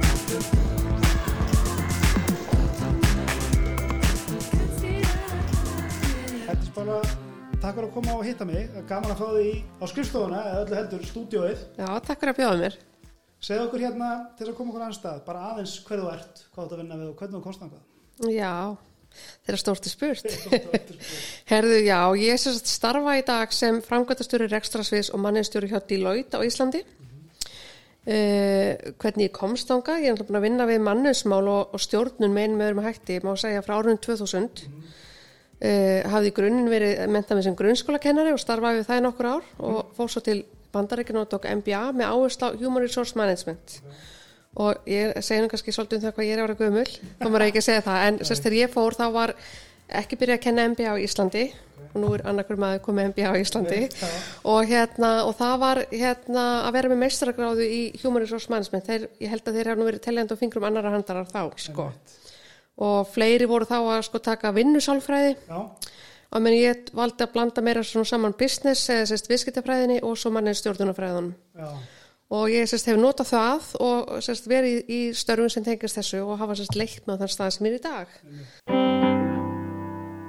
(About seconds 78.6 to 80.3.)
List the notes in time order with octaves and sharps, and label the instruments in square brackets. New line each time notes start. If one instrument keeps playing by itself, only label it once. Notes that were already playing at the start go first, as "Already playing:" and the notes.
[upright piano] G3 [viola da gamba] C4
[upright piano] G2
G2
E3
G2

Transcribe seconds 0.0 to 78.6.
bara, takk fyrir að koma og hitta mig. Gaman að fá þig á skrifstofuna eða öllu heldur stúdióið. Já, takk fyrir að bjóða mér. Segð okkur hérna til að koma okkur annar stað, bara aðeins hver þú ert, hvað þú ert að vinna við og hvernig þú komst þangað. Já, þeirra stórti spurt. Spurt. Herðu, já, ég er sérst starfa í dag sem framkvæmtastjóri rekstrasviðs og mannistjóri hjá Deloitte á Íslandi. Uh, hvernig ég komst þangað, ég er náttúrulega búin að vinna við mannusmál og, og stjórnun með einum öðrum hætti, má segja frá árunum 2000. Uh, hafði grunninn verið mentað með sem grunnskólakennari og starfaði við það í nokkur ár og fór svo til bandaríkinu og tók MBA með áherslu á Human Resource Management. Og ég segi nú kannski svolítið um það hvað ég er ára gömul þá maður ekki að segja það, en sérst þegar ég fór þá var ekki byrjað að kenna MBA á Íslandi. Og nú er annarkur maður komið MBA á Íslandi. Og hérna og það var hérna að vera með meistaragráðu í Human Resource Management. Þeir, ég held að þeir hafa nú verið teljandi og fingrum annara handarar þá sko. Og fleiri voru þá að sko taka vinnusálfræði. Já, og menn ég valdi að blanda meira svona saman business eða sérst viðskiptafræðinni og svo manni stjórnunafræðunum og ég sérst hef notað það og sérst verið í, störfum sem tengist þessu og hafa sérst leikt með þann stað sem er í dag.